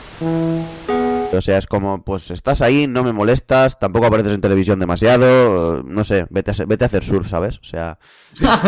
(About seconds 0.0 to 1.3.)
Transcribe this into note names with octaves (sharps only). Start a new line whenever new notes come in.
E3
B3 G#4 F#5